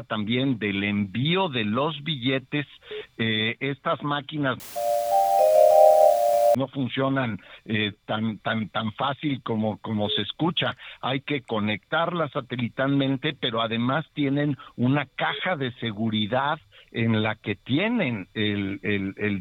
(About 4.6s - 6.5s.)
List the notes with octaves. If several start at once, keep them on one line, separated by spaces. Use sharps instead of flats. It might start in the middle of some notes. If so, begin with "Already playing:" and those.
D5 F5
G5
F5
C5 D#5
D5 F5
D#5 G5
D5 F5
D5 F5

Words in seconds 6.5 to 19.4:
no funcionan eh, tan tan tan fácil como como se escucha. Hay que conectarlas satelitalmente, pero además tienen una caja de seguridad en la que tienen el, el, el